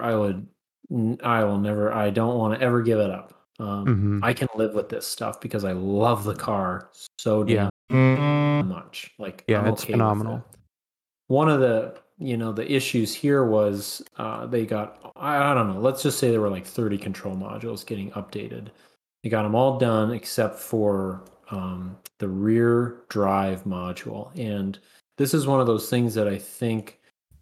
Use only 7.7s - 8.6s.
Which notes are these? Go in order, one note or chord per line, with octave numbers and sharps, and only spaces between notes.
C3
D3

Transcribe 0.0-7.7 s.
I would I will never I don't want to ever give it up. Um, mm-hmm. I can live with this stuff because I love the car so damn yeah.